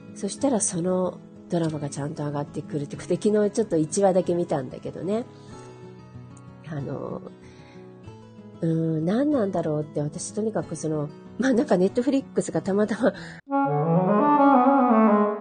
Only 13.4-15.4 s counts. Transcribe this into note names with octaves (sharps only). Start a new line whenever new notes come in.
C#4
D3
E3
F#3
G#3
D4
C#4
B3
C#4
B3
A3
G#3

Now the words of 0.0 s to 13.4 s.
そしたらそのドラマがちゃんと上がってくるってで昨日ちょっと1話だけ見たんだけどね。あの、うん、何なんだろうって私とにかくその、まあなんかネットフリックスがたまたま、